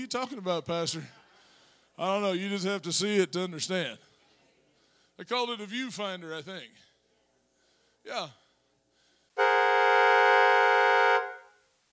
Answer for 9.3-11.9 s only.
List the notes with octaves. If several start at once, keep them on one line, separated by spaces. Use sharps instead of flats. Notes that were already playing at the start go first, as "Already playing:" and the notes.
G#4 A#4 C5 F#5